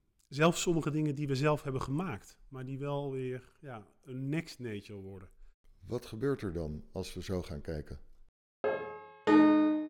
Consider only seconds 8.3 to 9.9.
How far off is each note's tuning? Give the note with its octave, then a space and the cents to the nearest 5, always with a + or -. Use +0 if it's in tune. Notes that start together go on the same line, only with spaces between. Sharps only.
G#4 +40 C#5 -45
G#3 +45 D#4 -25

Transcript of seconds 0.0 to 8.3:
zelfs sommige dingen die we zelf hebben gemaakt, maar die wel weer ja, een next nature worden. Wat gebeurt er dan als we zo gaan kijken?